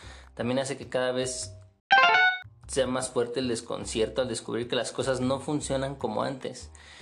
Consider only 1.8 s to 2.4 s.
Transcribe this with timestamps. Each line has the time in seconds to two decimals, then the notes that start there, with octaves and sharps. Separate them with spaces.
1.92 G5
1.98 C5
2.03 F5
2.09 A4
2.14 F#5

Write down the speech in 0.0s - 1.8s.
también hace que cada vez